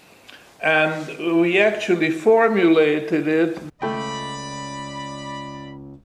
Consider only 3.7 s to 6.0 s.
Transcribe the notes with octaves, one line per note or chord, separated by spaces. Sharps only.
C#2 A3 D5 G5 B5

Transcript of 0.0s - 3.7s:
and we actually formulated it.